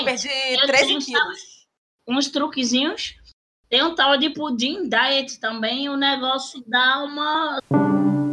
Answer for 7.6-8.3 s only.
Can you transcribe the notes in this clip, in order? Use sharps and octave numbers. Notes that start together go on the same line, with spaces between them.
C#3 G3 D4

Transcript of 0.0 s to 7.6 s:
perdi eu 13 tenho, quilos. uns truquezinhos. Tem um tal de pudim diet também, o negócio dá uma